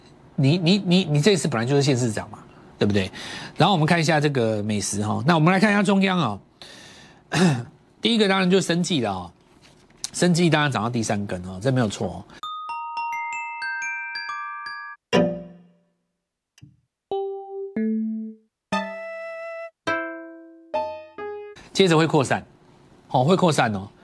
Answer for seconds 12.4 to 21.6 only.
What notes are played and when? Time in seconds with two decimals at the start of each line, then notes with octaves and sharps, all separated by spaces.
12.43 D#6
12.69 A#5
12.97 A#5
13.13 C7
13.33 E7
13.62 G6
13.82 D7
14.15 G#6
14.29 D6
14.66 G#6
15.13 C2 F3 G3 B3 A#4
17.11 G4
17.76 A3
18.72 G3 D#5 E5 A5
19.87 E4 C5
20.74 D#5 A5
21.18 G#4